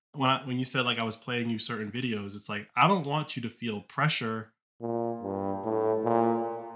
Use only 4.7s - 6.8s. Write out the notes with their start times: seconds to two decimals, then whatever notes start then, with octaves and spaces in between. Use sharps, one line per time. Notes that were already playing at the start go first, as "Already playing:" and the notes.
4.81 A#2
5.23 G2
5.64 A2
6.05 A#2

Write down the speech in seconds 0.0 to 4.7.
When I, when you said like I was playing you certain videos, it's like I don't want you to feel pressure